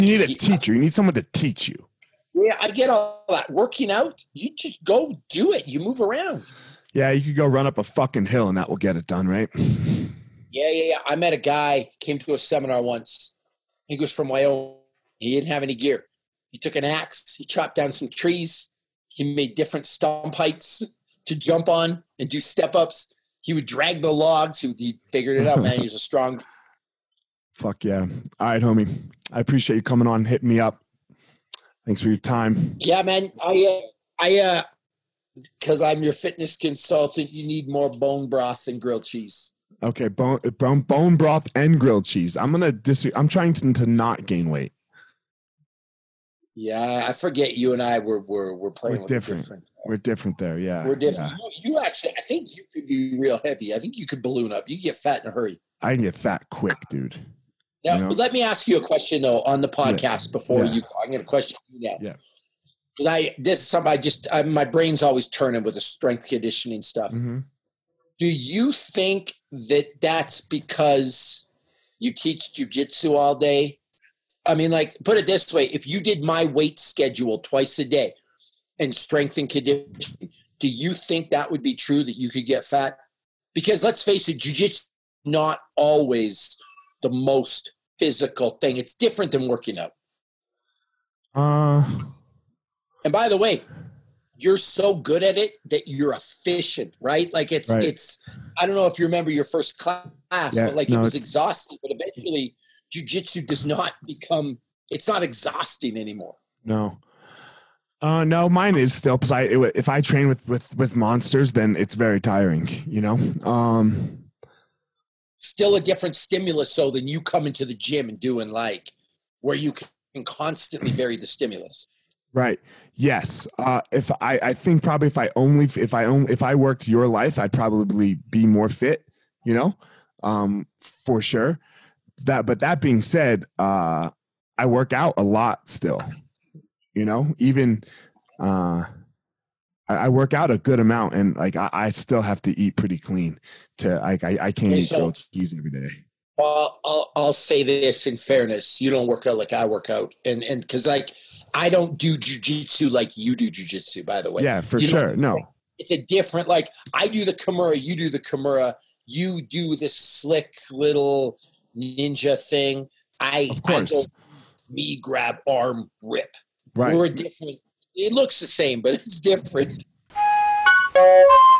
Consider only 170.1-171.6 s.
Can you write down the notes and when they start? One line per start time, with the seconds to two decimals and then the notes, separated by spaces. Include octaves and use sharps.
170.15 G#5
170.66 C#6 F#6
170.95 C#5 F#5
171.28 C6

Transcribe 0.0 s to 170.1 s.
And you need a teacher. You need someone to teach you. Yeah, I get all that. Working out, you just go do it. You move around. Yeah, you could go run up a fucking hill and that will get it done, right? Yeah, yeah, yeah. I met a guy came to a seminar once. He was from Wyoming. He didn't have any gear. He took an axe, he chopped down some trees, he made different stump heights to jump on and do step ups. He would drag the logs. He, he figured it out, man. He's a strong. Fuck yeah. All right, homie. I appreciate you coming on, hitting me up. Thanks for your time. Yeah, man. I, uh, I, uh, because I'm your fitness consultant, you need more bone broth and grilled cheese. Okay, bone bone, bone broth and grilled cheese. I'm gonna dis. I'm trying to, to not gain weight. Yeah, I forget you and I were were, were playing we're different. different. We're different there. Yeah, we're different. Yeah. You, you, actually, I think you could be real heavy. I think you could balloon up. You get fat in a hurry. I can get fat quick, dude. Now, you know? let me ask you a question though on the podcast yeah. before yeah. you. I'm going to question you now. Yeah. Because I this is something I just I, my brain's always turning with the strength conditioning stuff. Mm-hmm. Do you think that that's because you teach jujitsu all day I mean, like, put it this way: if you did my weight schedule twice a day and strength and conditioning, do you think that would be true that you could get fat? Because let's face it, jujitsu not always the most physical thing. It's different than working out. Uh. And by the way, you're so good at it that you're efficient, right? Like it's right. it's. I don't know if you remember your first class, yeah, but like no, it was exhausting. But eventually, jujitsu does not become it's not exhausting anymore. No. Uh, no, mine is still because I if I train with with with monsters, then it's very tiring. You know. Um, still a different stimulus, so than you coming to the gym and doing like where you can constantly vary the stimulus. Right. Yes. Uh, if I, I think probably if I only if I only if I worked your life, I'd probably be more fit. You know, um, for sure that but that being said uh i work out a lot still you know even uh I, I work out a good amount and like I, I, still have to eat pretty clean to like I, I can't okay, eat so, grilled cheese every day well I'll, I'll say this in fairness you don't work out like i work out and and because like i don't do jujitsu like you do jujitsu by the way yeah for you sure no it's a different like i do the kimura you do the kimura you do this slick little ninja thing. I, of course. I me grab arm rip. Right. We're different. It looks the same, but it's different.